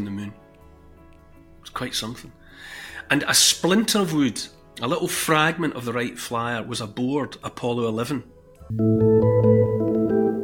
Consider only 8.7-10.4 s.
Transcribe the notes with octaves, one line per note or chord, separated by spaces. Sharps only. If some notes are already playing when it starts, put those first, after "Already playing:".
Already playing: A2
A3 E4
A2 A4
A2 B4
A3 B4
A3
E4
A3
E4
A3 G4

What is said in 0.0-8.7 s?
the moon. It was quite something. And a splinter of wood, a little fragment of the Wright Flyer, was aboard Apollo 11,